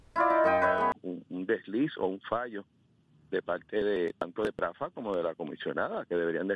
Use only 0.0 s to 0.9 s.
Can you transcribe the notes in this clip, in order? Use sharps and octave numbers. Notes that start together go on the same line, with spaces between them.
E4 F4 D5
D#4
F#2 D#4 G5
B4 C#5 E5
B3 G#4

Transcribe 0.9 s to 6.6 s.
un desliz o un fallo de parte de tanto de Prafa como de la comisionada, que deberían de